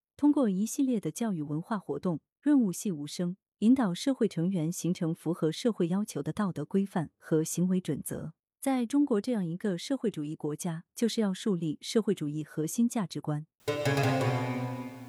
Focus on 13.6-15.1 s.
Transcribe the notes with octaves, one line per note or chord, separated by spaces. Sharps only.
D3
C#3
C#3
C3
B2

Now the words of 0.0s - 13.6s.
通过一系列的教育文化活动，润物细无声，引导社会成员形成符合社会要求的道德规范和行为准则。在中国这样一个社会主义国家，就是要树立社会主义核心价值观。